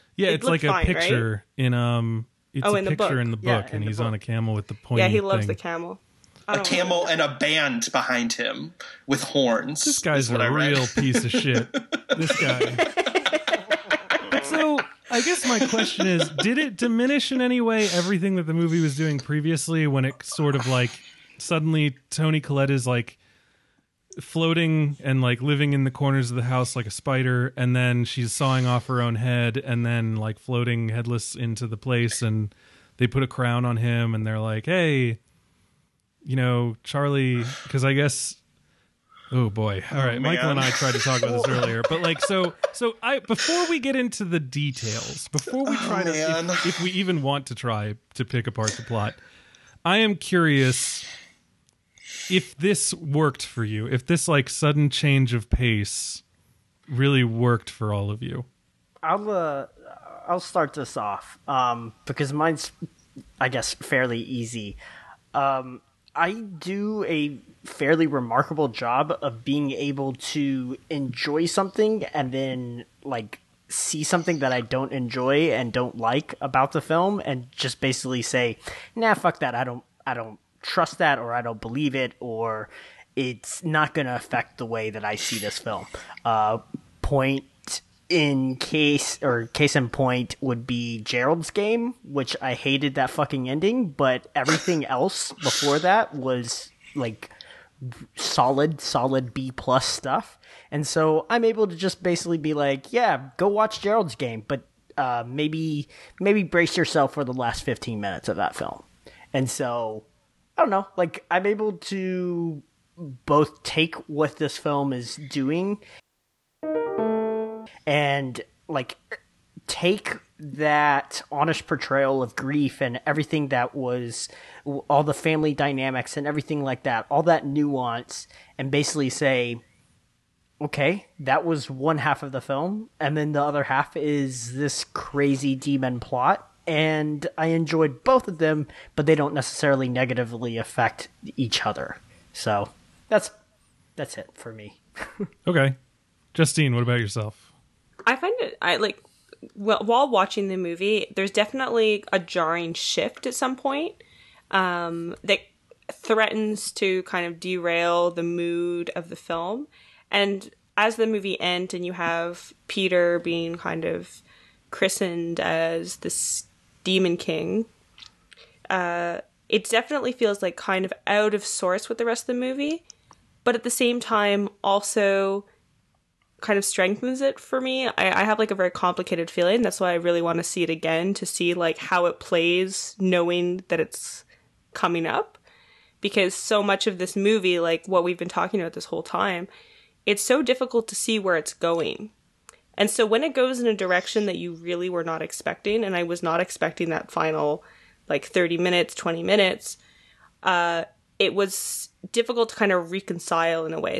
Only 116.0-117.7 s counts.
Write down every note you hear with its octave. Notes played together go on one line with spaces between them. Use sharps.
D#4
A#4
G4
A3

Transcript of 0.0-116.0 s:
yeah, it it's like a fine, right? picture in um. It's Oh, a in the picture book. in the book, Yeah, and the he's on a camel with the pointy. yeah, he loves thing. the camel. I A don't camel and a band behind him with horns. This guy's is what a I read. real piece of shit. This guy. So I guess my question is, did it diminish in any way everything that the movie was doing previously when it sort of like suddenly Toni Collette is like floating and like living in the corners of the house like a spider and then she's sawing off her own head and then like floating headless into the place and they put a crown on him and they're like hey you know charlie because i guess oh boy all right michael and i tried to talk about this earlier but like so so i before we get into the details before we try to if, if we even want to try to pick apart the plot i am curious if this worked for you, if this like sudden change of pace really worked for all of you. I'll uh, I'll start this off um, because mine's, I guess, fairly easy. Um, I do a fairly remarkable job of being able to enjoy something and then like see something that I don't enjoy and don't like about the film and just basically say, "Nah, fuck that. I don't I don't trust that or I don't believe it or it's not going to affect the way that I see this film." Uh point in case or case in point would be Gerald's game, which I hated that fucking ending, but everything else before that was like solid, solid B plus stuff. And so I'm able to just basically be like, yeah, go watch Gerald's game, but uh, maybe maybe brace yourself for the last 15 minutes of that film. And so I don't know, like I'm able to both take what this film is doing